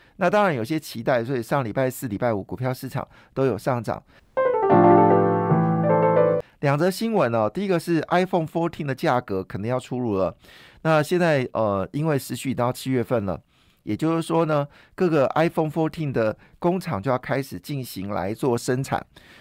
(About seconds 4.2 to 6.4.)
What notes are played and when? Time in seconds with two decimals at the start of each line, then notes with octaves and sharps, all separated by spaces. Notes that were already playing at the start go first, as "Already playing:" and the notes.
4.37 C5
4.45 B4
4.54 A4
4.62 G4
4.69 A2 F3 D4 F4
4.84 D4 F4
4.90 G4
4.96 F4 A4
5.10 G4 B4
5.50 A2 E3
5.84 D5
5.89 A4 C5
6.02 A4 C5
6.16 B4 D5